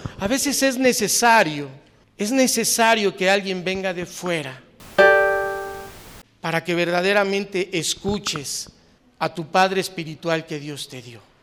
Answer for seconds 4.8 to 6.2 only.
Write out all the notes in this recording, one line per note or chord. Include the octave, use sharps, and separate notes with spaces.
G4 A4 D5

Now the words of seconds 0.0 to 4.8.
A veces es necesario, es necesario que alguien venga de fuera